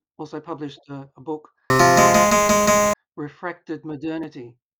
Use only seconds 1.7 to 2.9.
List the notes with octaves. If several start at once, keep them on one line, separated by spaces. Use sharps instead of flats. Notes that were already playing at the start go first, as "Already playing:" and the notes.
Already playing: C3
F3
G#3
G#3
G#3
G#3
G#3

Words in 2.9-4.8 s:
Refracted Modernity